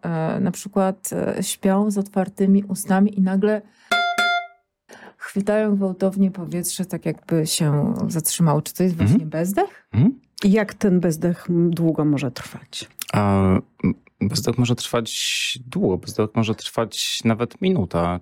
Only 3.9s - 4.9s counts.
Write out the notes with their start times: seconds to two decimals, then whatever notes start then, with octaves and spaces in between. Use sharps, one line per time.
3.91 F5
4.18 F5